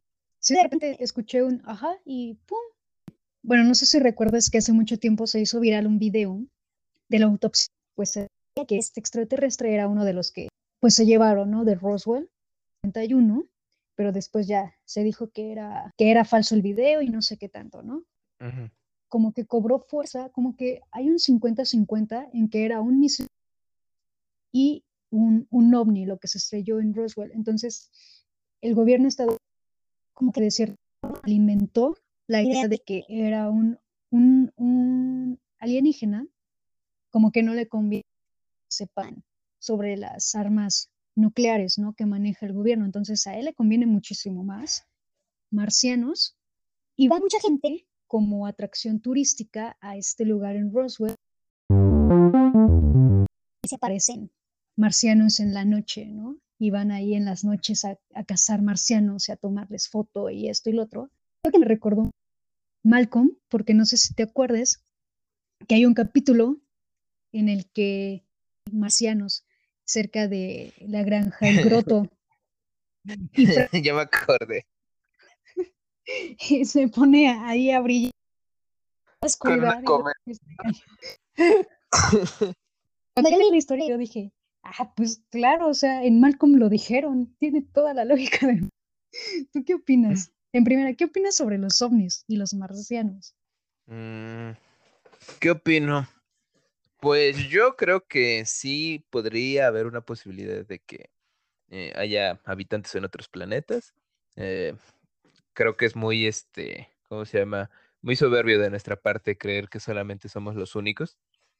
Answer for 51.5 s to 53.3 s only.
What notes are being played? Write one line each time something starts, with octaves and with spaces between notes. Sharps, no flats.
G2
D2
F3
C4
A3
E2
D2
C3
G2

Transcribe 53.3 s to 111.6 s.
y se aparecen marcianos en la noche, ¿no? Y van ahí en las noches a, cazar marcianos y a tomarles foto y esto y lo otro. Creo que me recordó Malcolm, porque no sé si te acuerdes que hay un capítulo en el que marcianos cerca de la granja El Groto. ya me acordé. Y se pone ahí a brillar. Cuando yo leí la historia, yo dije, ah, pues claro, o sea, en Malcolm lo dijeron, tiene toda la lógica de... ¿Tú qué opinas? En primera, ¿qué opinas sobre los ovnis y los marcianos? Mm, ¿Qué opino? Pues yo creo que sí podría haber una posibilidad de que eh, haya habitantes en otros planetas. Eh, creo que es muy, este, ¿cómo se llama? Muy soberbio de nuestra parte creer que solamente somos los únicos.